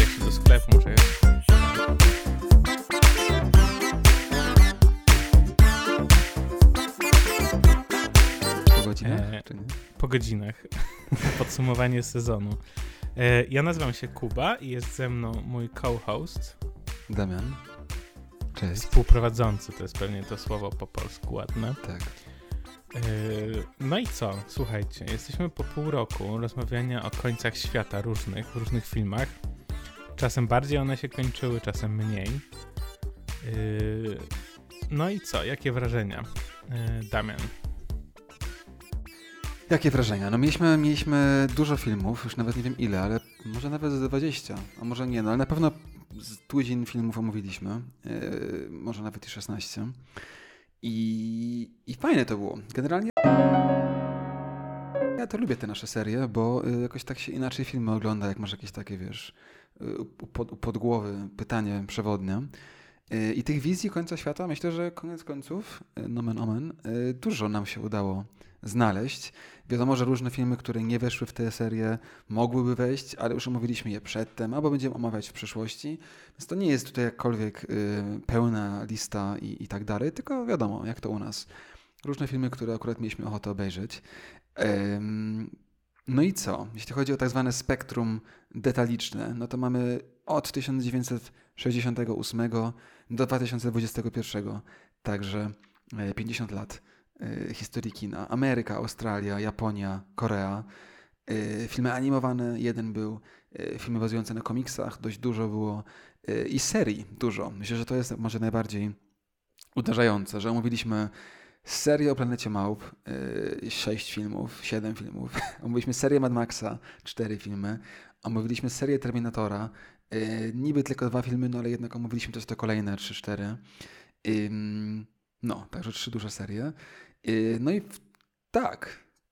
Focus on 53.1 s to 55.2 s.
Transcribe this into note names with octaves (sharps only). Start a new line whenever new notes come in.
E5
C#2 C#3 F#3 C4 D#5
C#5
F#5
C#5
C#5
C#3 C5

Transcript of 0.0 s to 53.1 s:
jak się do sklepu muszę jechać. Czy nie? po godzinach. Podsumowanie sezonu. E, Ja nazywam się Kuba i jest ze mną mój co-host, Damian. Cześć. współprowadzący, to jest pewnie to słowo po polsku ładne. Tak. E, No i co? Słuchajcie, jesteśmy po pół roku rozmawiania o końcach świata różnych, w różnych filmach. Czasem bardziej one się kończyły, czasem mniej. E, No i co? Jakie wrażenia? Damian. Jakie wrażenia? No mieliśmy, mieliśmy dużo filmów, już nawet nie wiem ile, ale może nawet z 20, a może nie, no ale na pewno z tuzin filmów omówiliśmy, yy, może nawet i 16. I, I fajne to było. Generalnie